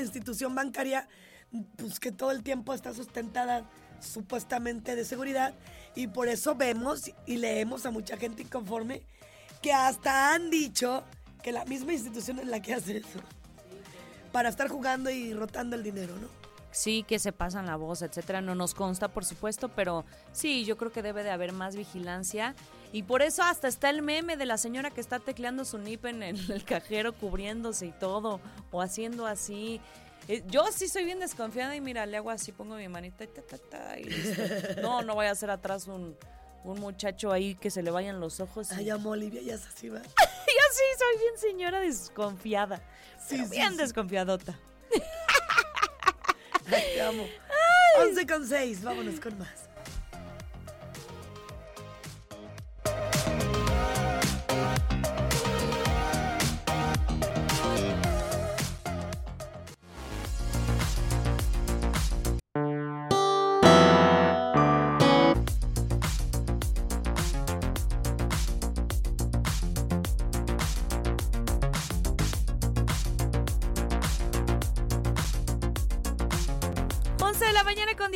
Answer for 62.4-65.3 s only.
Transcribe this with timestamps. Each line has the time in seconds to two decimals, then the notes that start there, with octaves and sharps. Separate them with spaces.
62.55 D3
63.11 G4
63.63 F2 E3 F#3 B3 E5
64.54 D2 D3 D6
65.00 E3 B3 C#4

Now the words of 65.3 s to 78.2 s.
Con